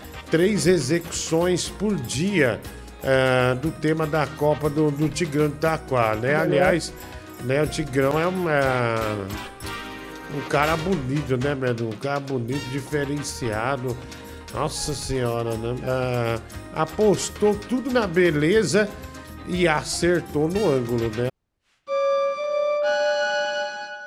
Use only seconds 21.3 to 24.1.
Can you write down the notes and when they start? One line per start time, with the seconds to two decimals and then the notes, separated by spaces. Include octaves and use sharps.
21.89 C#5 D6
22.37 D5
22.84 G#5 F#6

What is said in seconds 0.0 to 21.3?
três execuções por dia é, do tema da Copa do, do Tigrão de Itaquá, né? Aliás, né, o Tigrão é uma um cara bonito, né, Bedu? Um cara bonito, diferenciado. Nossa senhora, né? Ah, apostou tudo na beleza e acertou no ângulo, né?